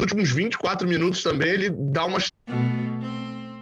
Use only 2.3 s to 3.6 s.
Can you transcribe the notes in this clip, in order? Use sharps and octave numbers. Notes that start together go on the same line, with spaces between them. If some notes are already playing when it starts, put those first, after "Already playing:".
B2 A3
C4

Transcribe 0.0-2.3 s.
últimos 24 minutos também ele dá umas